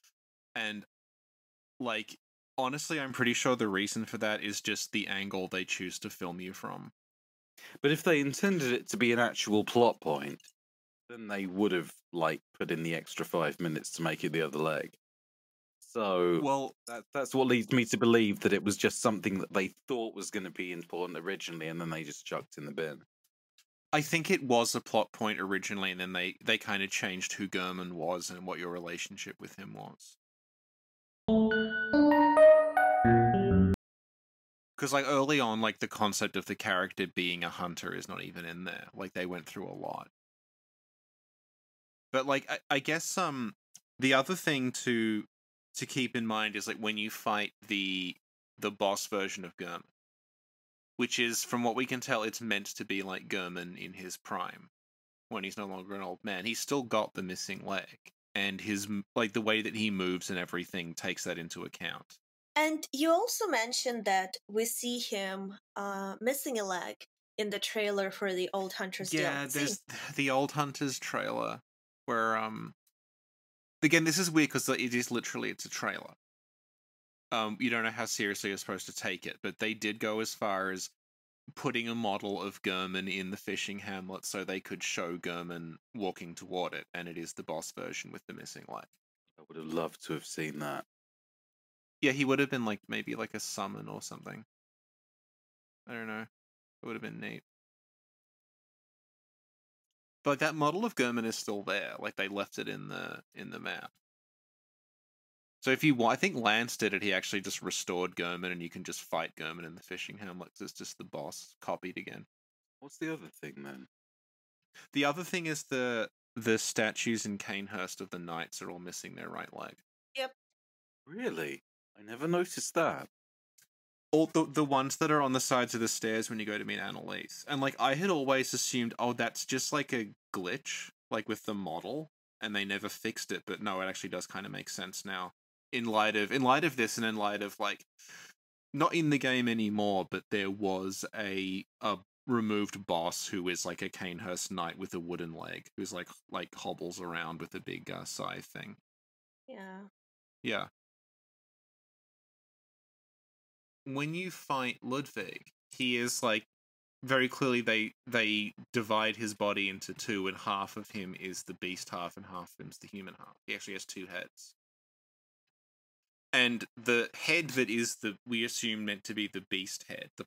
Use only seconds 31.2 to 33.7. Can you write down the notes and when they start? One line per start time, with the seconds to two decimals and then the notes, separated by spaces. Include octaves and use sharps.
31.28 A3
31.51 F#6
31.93 D4
32.11 A#5
32.37 D#5
32.77 F#5
33.05 A#2
33.34 G3
33.51 F#2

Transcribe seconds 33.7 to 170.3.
Because like early on, like the concept of the character being a hunter is not even in there. Like they went through a lot. But like I, I guess um the other thing to to keep in mind is like when you fight the the boss version of Gehrman, which is from what we can tell, it's meant to be like Gehrman in his prime when he's no longer an old man. He's still got the missing leg, and his like the way that he moves and everything takes that into account. And you also mentioned that we see him uh, missing a leg in the trailer for the Old Hunters yeah, DLC. there's the old hunters trailer where um again this is weird because it is literally it's a trailer. Um, you don't know how seriously you're supposed to take it, but they did go as far as putting a model of Gehrman in the fishing hamlet so they could show Gehrman walking toward it, and it is the boss version with the missing leg. I would have loved to have seen that. Yeah, he would have been like maybe like a summon or something. I don't know. It would have been neat. But like, that model of Gehrman is still there. Like they left it in the in the map. So if you want, I think Lance did it. He actually just restored Gehrman, and you can just fight Gehrman in the fishing hamlet. 'cause It's just the boss copied again. What's the other thing then? The other thing is the the statues in Cainhurst of the knights are all missing their right leg. Yep. Really? I never noticed that. all the the ones that are on the sides of the stairs when you go to meet Annalise. And like I had always assumed, oh, that's just like a glitch, like with the model, and they never fixed it. But no, it actually does kind of make sense now. In light of in light of this, and in light of like not in the game anymore, but there was a a removed boss who is like a Cainhurst knight with a wooden leg, who's like like hobbles around with a big uh, scythe thing. yeah. Yeah. When you fight Ludwig, he is like very clearly they they divide his body into two, and half of him is the beast half, and half of him's the human half. He actually has two heads. And the head that is the we assume meant to be the beast head, the